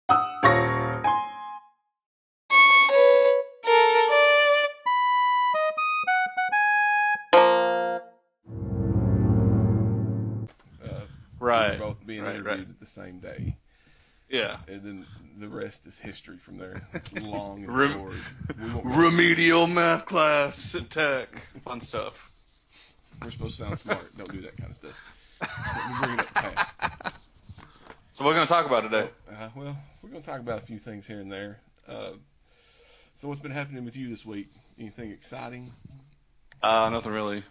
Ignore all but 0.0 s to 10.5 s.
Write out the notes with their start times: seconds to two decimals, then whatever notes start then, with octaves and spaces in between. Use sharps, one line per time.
0.09 F#5 D#6 E6
0.43 D#1 F4 C#5 C#6 A#6
1.04 G#5 C6
2.51 C#6
2.90 B4 C#5
3.66 A4 A#4
4.10 D5
4.86 B5
5.54 D#5
5.78 D#6
6.07 F#5
6.37 F#5
6.52 G#5
7.33 F3 A#3
8.47 G1 C2 F#2 A2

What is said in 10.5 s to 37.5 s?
Uh, Right. We were both being right, interviewed right. at the same day, Yeah. and then the rest is history from there. Long and Rem- short. Remedial math class at Tech. Fun stuff. We're supposed to sound smart. Don't do that kind of stuff. We're bringing up the past. So what are we gonna talk about today? Uh, well, we're going to talk about a few things here and there. Uh, so, what's been happening with you this week? Anything exciting? Uh, nothing really.